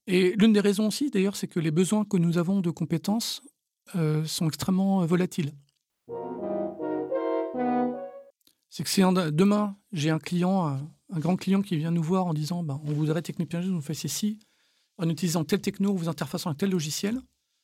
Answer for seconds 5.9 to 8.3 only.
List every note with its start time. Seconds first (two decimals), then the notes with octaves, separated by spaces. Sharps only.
6.09 F2 B2 A#4
6.38 E2 G#2 E3 G3 F4 D#5
6.80 F#2 C#3 D#4 F#4 A#4
7.10 E4 F#4 A#4 C5
7.54 D#2 B3 B4
7.94 C#5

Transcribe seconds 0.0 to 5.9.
Et l'une des raisons aussi, d'ailleurs, c'est que les besoins que nous avons de compétences sont extrêmement volatiles.